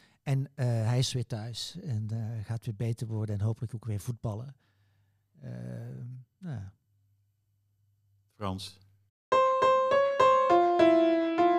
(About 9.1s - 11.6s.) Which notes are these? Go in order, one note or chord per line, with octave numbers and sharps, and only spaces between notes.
C5
C5
C#5
C5
F4
E4
F4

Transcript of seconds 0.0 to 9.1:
En eh, hij is weer thuis en eh, gaat weer beter worden en hopelijk ook weer voetballen. Eh, nou, Frans.